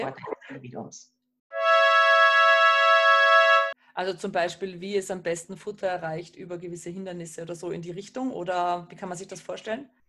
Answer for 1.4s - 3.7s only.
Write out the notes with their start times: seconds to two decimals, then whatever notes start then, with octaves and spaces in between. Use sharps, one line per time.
1.53 C#5 E5